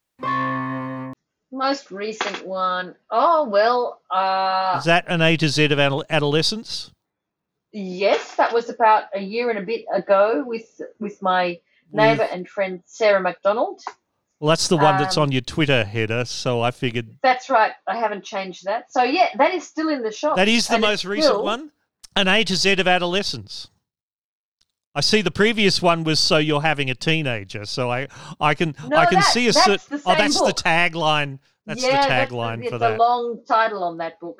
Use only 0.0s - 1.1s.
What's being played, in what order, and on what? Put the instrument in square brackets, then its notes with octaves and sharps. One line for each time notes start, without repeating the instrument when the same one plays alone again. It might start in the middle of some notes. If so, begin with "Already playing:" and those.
[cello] C3 [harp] C5 C#6 A6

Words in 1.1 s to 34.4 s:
Most recent one. Oh well, uh, Is that an A to Z of adolescence? yes, that was about a year and a bit ago with with my neighbour and friend Sarah Macdonald. Well, that's the one that's Um, on your Twitter header, so I figured That's right. I haven't changed that. So yeah, that is still in the shop. that is the most recent still- one. An A to Z of adolescence. I see the previous one was so you're having a teenager, so I I can No, I can that- see a that's oh that's book. the tagline. That's yeah, the tagline the, for that. long title on that book.